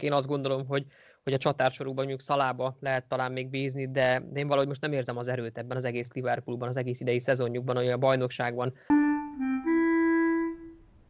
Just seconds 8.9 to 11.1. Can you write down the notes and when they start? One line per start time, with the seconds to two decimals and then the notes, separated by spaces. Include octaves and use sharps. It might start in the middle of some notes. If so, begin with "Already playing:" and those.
Already playing: D4
9.36 C4
9.66 E4